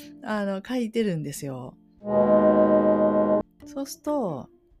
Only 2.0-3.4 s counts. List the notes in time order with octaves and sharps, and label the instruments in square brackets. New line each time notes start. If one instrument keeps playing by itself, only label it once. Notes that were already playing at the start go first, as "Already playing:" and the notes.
[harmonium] D#2 B2 G#3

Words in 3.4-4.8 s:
そうすると、